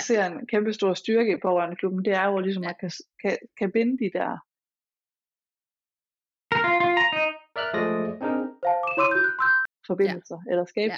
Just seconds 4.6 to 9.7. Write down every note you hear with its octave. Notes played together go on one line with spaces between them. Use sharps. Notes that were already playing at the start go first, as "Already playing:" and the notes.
A#4
F4
F4
A#5
D#4
A#4 D5 E5 F6 F#6
F3 G#3 A3 D5 D#6 A#6
C4 D4 D#4 G#4 A#4
C5 F5 A5
D6 E7
E4 C#5 C6 D6 E6 D#7
F#4 G6
F#6
C6 E6 G6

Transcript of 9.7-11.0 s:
forbindelser, ja. eller skabe ja.